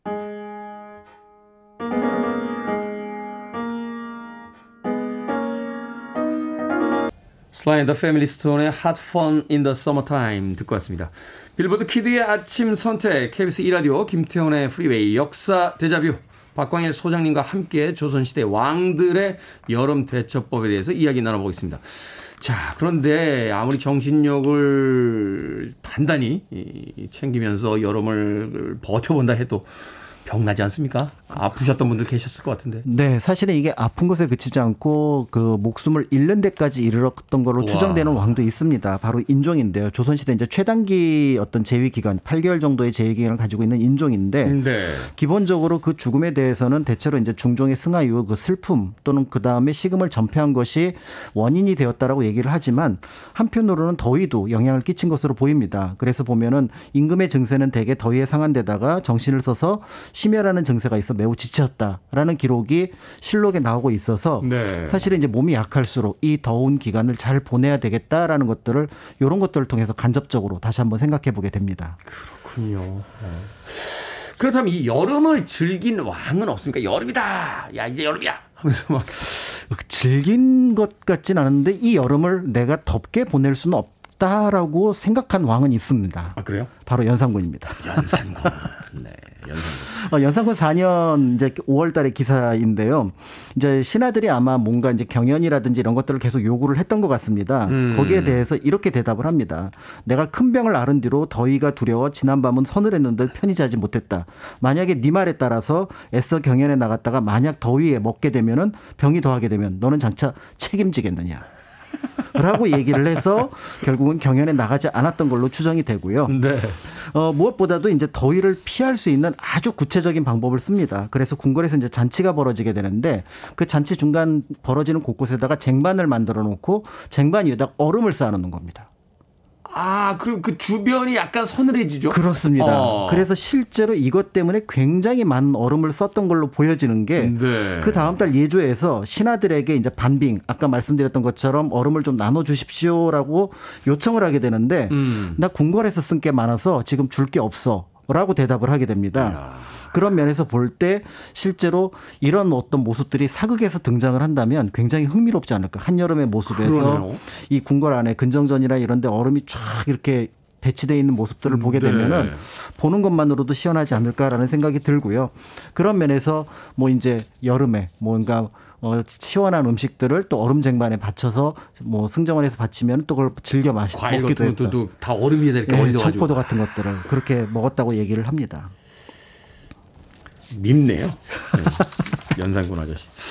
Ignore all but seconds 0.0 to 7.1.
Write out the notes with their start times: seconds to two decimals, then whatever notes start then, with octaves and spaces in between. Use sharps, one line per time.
0.06 G#3
1.80 A#3
1.91 G#3 B3
2.02 A#3 C#4
2.13 G#3 B3
2.23 A#3
2.67 G#3
3.54 A#3
4.84 G#3 B3
5.28 A#3 C#4
6.15 B3 D#4
6.59 B3 D#4
6.69 C#4 F4
6.80 A#3 C#4
6.91 A#3 C#4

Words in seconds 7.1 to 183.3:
슬라이 더 패밀리 스톤의 Hot Fun in the Summertime 듣고 왔습니다. 빌보드 키드의 아침 선택 KBS 2라디오 김태훈의 프리웨이 역사 데자뷰 박광일 소장님과 함께 조선시대 왕들의 여름 대처법에 대해서 이야기 나눠보고 있습니다. 자, 그런데 아무리 정신력을 단단히 이, 챙기면서 여름을 버텨본다 해도 병나지 않습니까? 아프셨던 분들 계셨을 것 같은데. 네, 사실은 이게 아픈 것에 그치지 않고 그 목숨을 잃는 데까지 이르렀던 걸로. 추정되는 왕도 있습니다. 바로 인종인데요. 조선시대 이제 최단기 어떤 재위 기간, 8개월 정도의 재위 기간을 가지고 있는 인종인데 네. 기본적으로 그 죽음에 대해서는 대체로 이제 중종의 승하 이후 그 슬픔 또는 그 다음에 식음을 전폐한 것이 원인이 되었다라고 얘기를 하지만 한편으로는 더위도 영향을 끼친 것으로 보입니다. 그래서 보면은 임금의 증세는 대개 더위에 상한 데다가 정신을 써서 심혈하는 증세가 있어 매우 지쳤다라는 기록이 실록에 나오고 있어서 네. 사실은 이제 몸이 약할수록 이 더운 기간을 잘 보내야 되겠다라는 것들을 이런 것들을 통해서 간접적으로 다시 한번 생각해 보게 됩니다. 그렇군요. 어. 그렇다면 이 여름을 즐긴 왕은 없습니까? 여름이다. 야 이제 여름이야. 하면서 막 즐긴 것 같진 않은데 이 여름을 내가 덥게 보낼 수는 없 다라고 생각한 왕은 있습니다. 아, 그래요? 바로 연산군입니다. 연산군. 네, 연산군. 어, 연산군 4년 이제 5월 달의 기사인데요. 이제 신하들이 아마 뭔가 이제 경연이라든지 이런 것들을 계속 요구를 했던 것 같습니다. 음. 거기에 대해서 이렇게 대답을 합니다. 내가 큰 병을 앓은 뒤로 더위가 두려워 지난 밤은 서늘했는데 편히 자지 못했다. 만약에 네 말에 따라서 애써 경연에 나갔다가 만약 더위에 먹게 되면은 병이 더하게 되면 너는 장차 책임지겠느냐. 라고 얘기를 해서 결국은 경연에 나가지 않았던 걸로 추정이 되고요. 네. 어, 무엇보다도 이제 더위를 피할 수 있는 아주 구체적인 방법을 씁니다. 그래서 궁궐에서 이제 잔치가 벌어지게 되는데 그 잔치 중간 벌어지는 곳곳에다가 쟁반을 만들어 놓고 쟁반 위에다 얼음을 쌓아 놓는 겁니다. 아, 그리고 그 주변이 약간 서늘해지죠? 그렇습니다. 어. 그래서 실제로 이것 때문에 굉장히 많은 얼음을 썼던 걸로 보여지는 게그 네. 다음 달 예조에서 신하들에게 이제 반빙 아까 말씀드렸던 것처럼 얼음을 좀 나눠 주십시오라고 요청을 하게 되는데 음. 나 궁궐에서 쓴 게 많아서 지금 줄 게 없어 라고 대답을 하게 됩니다. 그런 면에서 볼 때 실제로 이런 어떤 모습들이 사극에서 등장을 한다면 굉장히 흥미롭지 않을까. 한여름의 모습에서 그러네요. 이 궁궐 안에 근정전이나 이런 데 얼음이 쫙 이렇게 배치되어 있는 모습들을 보게 네. 되면은 보는 것만으로도 시원하지 않을까라는 생각이 들고요. 그런 면에서 뭐 이제 여름에 뭔가 어 시원한 음식들을 또 얼음 쟁반에 받쳐서 뭐 승정원에서 받치면 또 그걸 즐겨 마시 과일 먹기도 같은. 것도 다 얼음이 이렇게 예, 얼려가지고. 청포도 같은 것들을 그렇게 먹었다고 얘기를 합니다. 밉네요. 네. 연상군 아저씨.